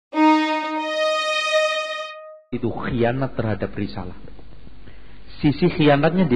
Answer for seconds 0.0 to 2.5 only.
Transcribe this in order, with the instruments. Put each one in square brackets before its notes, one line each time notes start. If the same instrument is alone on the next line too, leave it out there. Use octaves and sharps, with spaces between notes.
[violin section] D#4
D#5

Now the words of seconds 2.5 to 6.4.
itu khianat terhadap risalah. Sisi khianatnya di